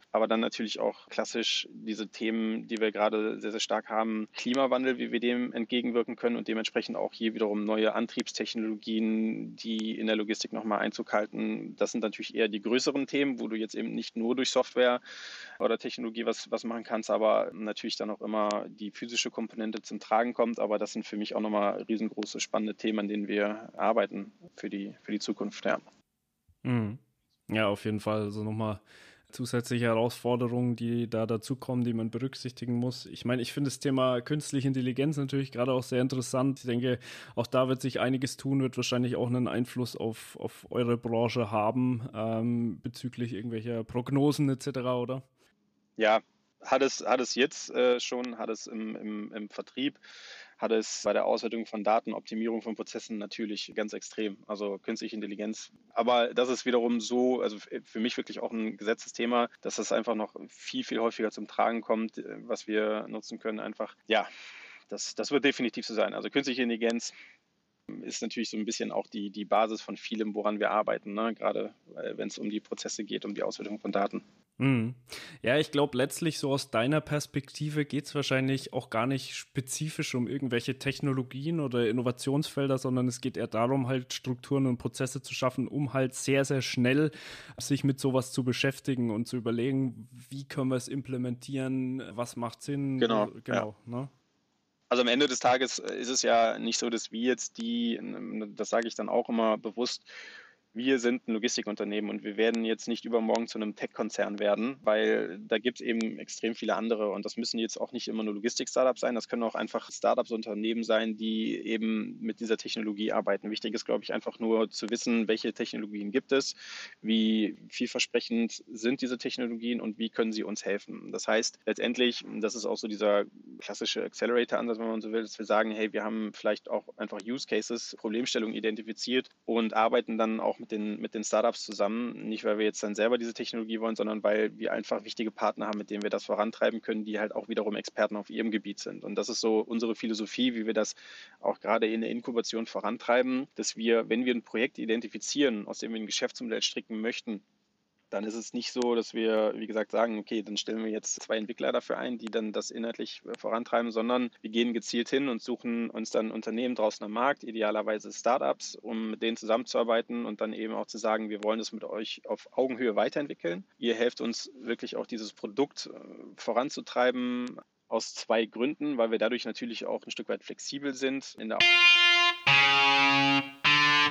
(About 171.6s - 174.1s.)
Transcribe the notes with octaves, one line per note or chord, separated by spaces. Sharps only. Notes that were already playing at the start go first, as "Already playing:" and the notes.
F4
C#3
D3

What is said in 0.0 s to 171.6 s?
Aber dann natürlich auch klassisch diese Themen, die wir gerade sehr, sehr stark haben, Klimawandel, wie wir dem entgegenwirken können und dementsprechend auch hier wiederum neue Antriebstechnologien, die in der Logistik nochmal Einzug halten. Das sind natürlich eher die größeren Themen, wo du jetzt eben nicht nur durch Software oder Technologie was, was machen kannst, aber natürlich dann auch immer die physische Komponente zum Tragen kommt. Aber das sind für mich auch nochmal riesengroße, spannende Themen, an denen wir arbeiten für die, für die Zukunft. Ja. Mhm. Ja, auf jeden Fall. Also nochmal zusätzliche Herausforderungen, die da dazukommen, die man berücksichtigen muss. Ich meine, ich finde das Thema künstliche Intelligenz natürlich gerade auch sehr interessant. Ich denke, auch da wird sich einiges tun, wird wahrscheinlich auch einen Einfluss auf, auf eure Branche haben, ähm, bezüglich irgendwelcher Prognosen etc., oder? Ja, hat es, hat es jetzt äh, schon, hat es im, im, im Vertrieb, hat es bei der Auswertung von Daten, Optimierung von Prozessen natürlich ganz extrem. Also künstliche Intelligenz. Aber das ist wiederum so, also für mich wirklich auch ein Gesetzesthema, dass das einfach noch viel, viel häufiger zum Tragen kommt, äh, was wir nutzen können. Einfach, ja, das, das wird definitiv so sein. Also künstliche Intelligenz ist natürlich so ein bisschen auch die, die Basis von vielem, woran wir arbeiten, ne? gerade äh, wenn es um die Prozesse geht, um die Auswertung von Daten. Mhm. Ja, ich glaube, letztlich so aus deiner Perspektive geht es wahrscheinlich auch gar nicht spezifisch um irgendwelche Technologien oder Innovationsfelder, sondern es geht eher darum, halt Strukturen und Prozesse zu schaffen, um halt sehr, sehr schnell sich mit sowas zu beschäftigen und zu überlegen, wie können wir es implementieren, was macht Sinn. Genau. Genau. Ja. Ne? Also am Ende des Tages ist es ja nicht so, dass wir jetzt die, das sage ich dann auch immer bewusst, wir sind ein Logistikunternehmen und wir werden jetzt nicht übermorgen zu einem Tech-Konzern werden, weil da gibt es eben extrem viele andere und das müssen jetzt auch nicht immer nur Logistik-Startups sein, das können auch einfach Startups, Unternehmen sein, die eben mit dieser Technologie arbeiten. Wichtig ist, glaube ich, einfach nur zu wissen, welche Technologien gibt es, wie vielversprechend sind diese Technologien und wie können sie uns helfen. Das heißt, letztendlich, das ist auch so dieser klassische Accelerator-Ansatz, wenn man so will, dass wir sagen, hey, wir haben vielleicht auch einfach Use Cases, Problemstellungen identifiziert und arbeiten dann auch mit den, mit den Startups zusammen. Nicht, weil wir jetzt dann selber diese Technologie wollen, sondern weil wir einfach wichtige Partner haben, mit denen wir das vorantreiben können, die halt auch wiederum Experten auf ihrem Gebiet sind. Und das ist so unsere Philosophie, wie wir das auch gerade in der Inkubation vorantreiben, dass wir, wenn wir ein Projekt identifizieren, aus dem wir ein Geschäftsmodell stricken möchten, dann ist es nicht so, dass wir, wie gesagt, sagen, okay, dann stellen wir jetzt zwei Entwickler dafür ein, die dann das inhaltlich vorantreiben, sondern wir gehen gezielt hin und suchen uns dann Unternehmen draußen am Markt, idealerweise Startups, um mit denen zusammenzuarbeiten und dann eben auch zu sagen, wir wollen das mit euch auf Augenhöhe weiterentwickeln. Ihr helft uns wirklich auch dieses Produkt äh, voranzutreiben, aus zwei Gründen, weil wir dadurch natürlich auch ein Stück weit flexibel sind in der